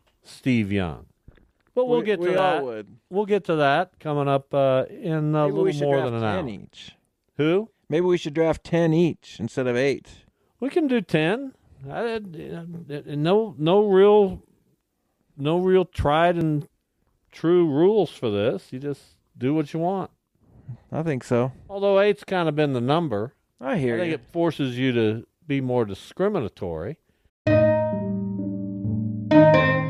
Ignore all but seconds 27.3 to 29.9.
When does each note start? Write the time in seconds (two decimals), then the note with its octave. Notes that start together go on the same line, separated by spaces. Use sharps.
27.47 A2 D#4
27.93 G3
28.39 D4
28.85 A2
29.31 D#3 D#4
29.54 C4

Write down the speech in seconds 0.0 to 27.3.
Steve Young. But we'll We- get to we that. all would. We'll get to that coming up uh, in a Maybe little more than an 10 hour. each. Who? Maybe we should draft 10 each instead of 8. We can do ten. I, no, no real, no real tried and true rules for this. You just do what you want. I think so. Although eight's kind of been the number, I hear you. I think you. it forces you to be more discriminatory.